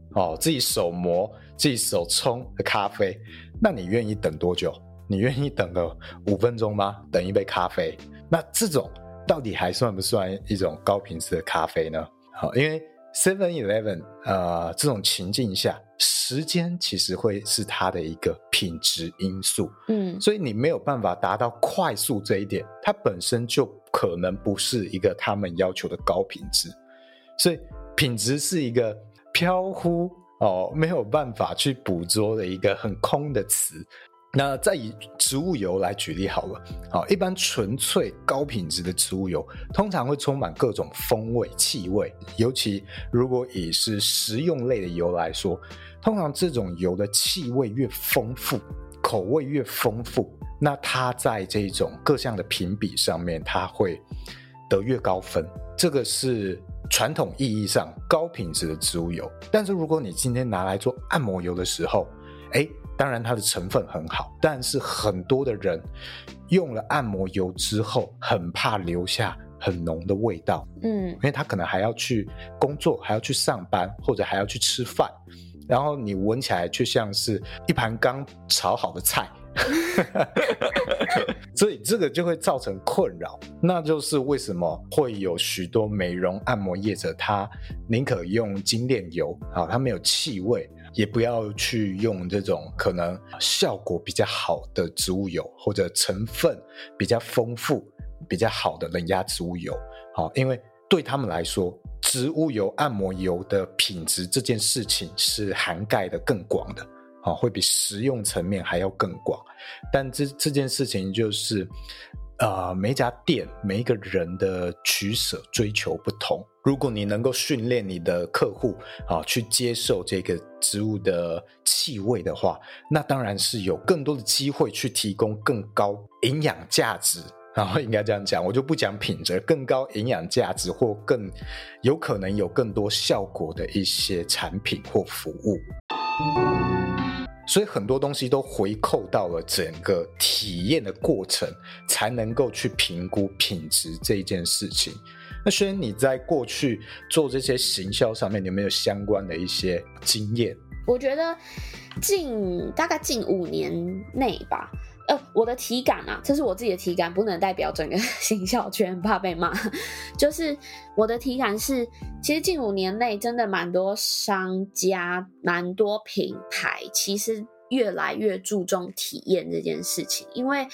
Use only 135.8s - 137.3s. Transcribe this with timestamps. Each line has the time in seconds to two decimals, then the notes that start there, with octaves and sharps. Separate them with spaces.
135.91 A5 D#6
136.19 D#3 D4
136.36 B2 D3 F#3 F#4
136.49 B1 F#2 F3
136.99 C4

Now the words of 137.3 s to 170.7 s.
所以很多东西都回扣到了整个体验的过程，才能够去评估品质这件事情。那轩，你在过去做这些行销上面，有没有相关的一些经验？我觉得近大概近五年内吧。呃，我的体感啊，这是我自己的体感，不能代表整个行销圈，怕被骂。就是我的体感是，其实近五年内真的蛮多商家、蛮多品牌，其实越来越注重体验这件事情，因为